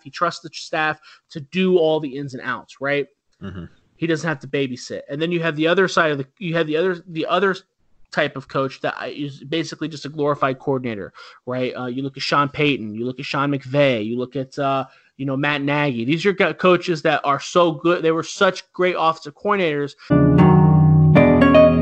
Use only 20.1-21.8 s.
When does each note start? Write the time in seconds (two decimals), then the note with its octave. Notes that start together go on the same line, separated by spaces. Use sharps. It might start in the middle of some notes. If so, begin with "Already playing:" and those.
Already playing: E2 C#3 F3 G#3 D4 D5
20.38 F#2 D#3 F#3
21.15 E2 B2 G#3 D4 D5
21.41 C#4 C#5
21.55 D#5